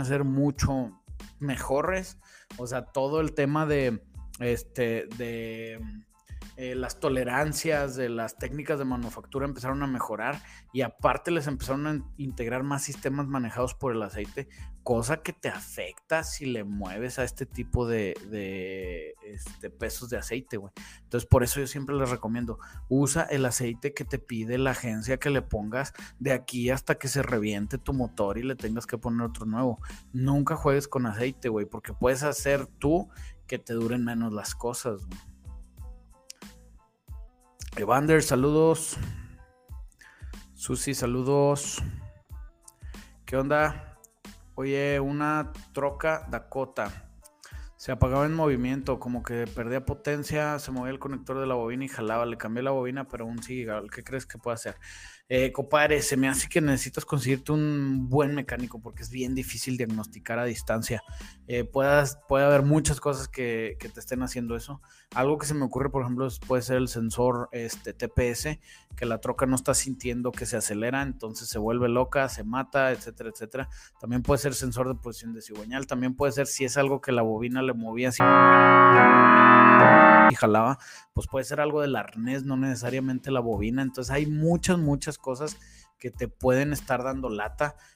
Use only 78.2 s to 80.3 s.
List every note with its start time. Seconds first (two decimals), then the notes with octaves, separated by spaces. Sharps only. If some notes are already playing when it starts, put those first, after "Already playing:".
Already playing: B2 F#3 C#4 G#5
78.52 F#5
78.94 B2 G#3 B3 E4 G#5
79.36 A5
79.79 D#3 F#3 A3 D#4 A5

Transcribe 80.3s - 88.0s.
y jalaba, pues puede ser algo del arnés, no necesariamente la bobina. Entonces hay muchas, muchas cosas que te pueden estar dando lata,